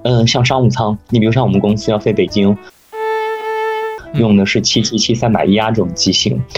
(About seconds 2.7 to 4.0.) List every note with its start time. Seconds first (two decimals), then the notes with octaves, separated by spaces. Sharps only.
2.96 A4
3.43 A4